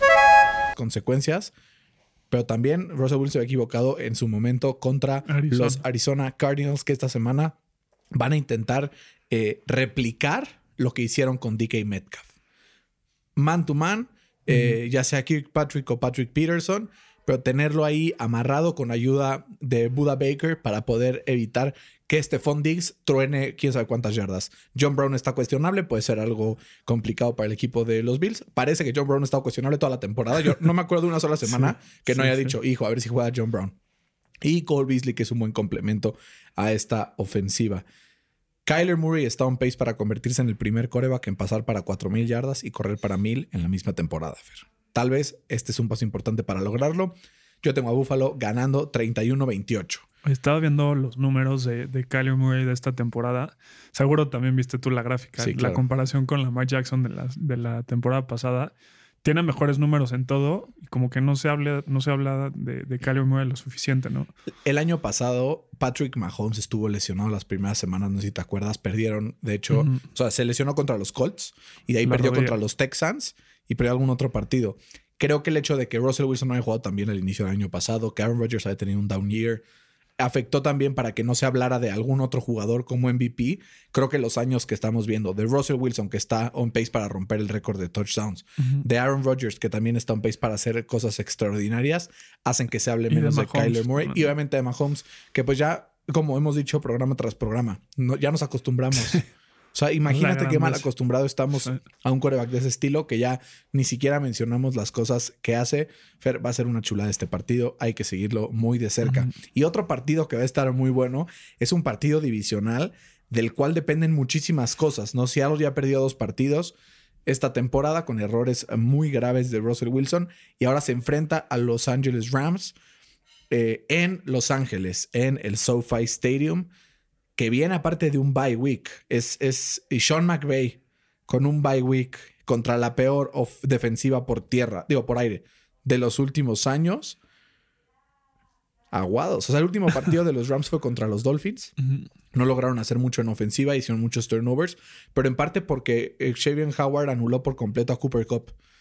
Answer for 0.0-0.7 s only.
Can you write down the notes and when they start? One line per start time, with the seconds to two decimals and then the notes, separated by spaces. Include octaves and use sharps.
0.02 C#5
0.09 E5
0.16 G#5